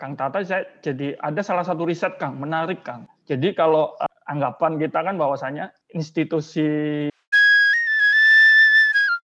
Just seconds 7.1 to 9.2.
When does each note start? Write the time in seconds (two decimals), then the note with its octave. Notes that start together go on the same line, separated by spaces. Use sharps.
7.33 G#6
7.73 A#6
7.87 A6
8.00 G#6
8.13 A6
8.94 G#6
9.08 F6